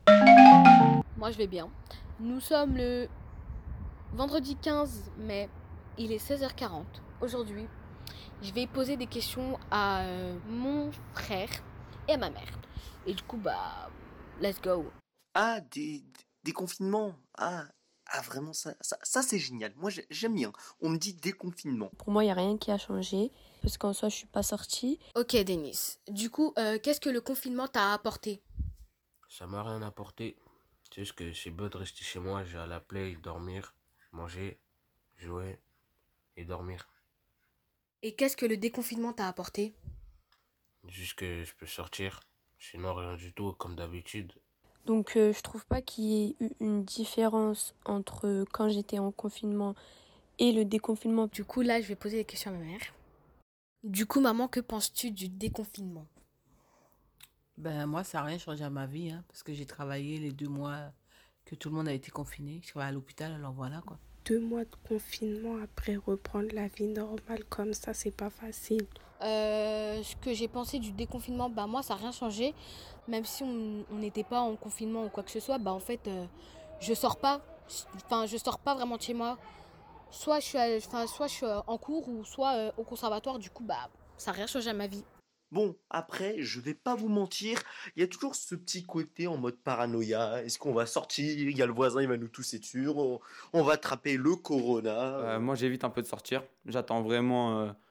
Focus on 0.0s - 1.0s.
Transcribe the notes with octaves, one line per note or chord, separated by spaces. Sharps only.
G#3 D#5
C4
F5
C4 G5
G#5
F3
A#3 G5
D3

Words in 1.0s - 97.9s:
Moi je vais bien. Nous sommes le vendredi 15 mai, il est 16h40. Aujourd'hui, je vais poser des questions à euh, mon frère et à ma mère. Et du coup, bah, let's go. Ah, des, des confinements. Ah, ah vraiment, ça, ça, ça c'est génial. Moi, j'ai- j'aime bien. On me dit déconfinement. Pour moi, il n'y a rien qui a changé. Parce qu'en soi, je suis pas sortie. Ok Denis, du coup, euh, qu'est-ce que le confinement t'a apporté? Ça m'a rien apporté. C'est juste que c'est beau de rester chez moi, j'ai à la play, dormir, manger, jouer et dormir. Et qu'est-ce que le déconfinement t'a apporté? Juste que je peux sortir. Sinon, rien du tout, comme d'habitude. Donc, euh, je trouve pas qu'il y ait eu une différence entre quand j'étais en confinement et le déconfinement. Du coup, là, je vais poser des questions à ma mère. Du coup, maman, que penses-tu du déconfinement? Ben moi, ça n'a rien changé à ma vie, hein, parce que j'ai travaillé les deux mois que tout le monde a été confiné. Je travaillais à l'hôpital, alors voilà quoi. Deux mois de confinement après reprendre la vie normale comme ça, c'est pas facile. Euh, ce que j'ai pensé du déconfinement, bah moi ça n'a rien changé. Même si on on n'était pas en confinement ou quoi que ce soit, bah en fait euh, je sors pas. Enfin je sors pas vraiment de chez moi. Soit je suis, à- soit je suis en cours ou soit euh, au conservatoire. Du coup bah ça n'a rien changé à ma vie. Bon, après, je vais pas vous mentir, il y a toujours ce petit côté en mode paranoïa. Est-ce qu'on va sortir? Il y a le voisin, il va nous tousser dessus. On, on va attraper le corona. Euh, moi, j'évite un peu de sortir. J'attends vraiment euh,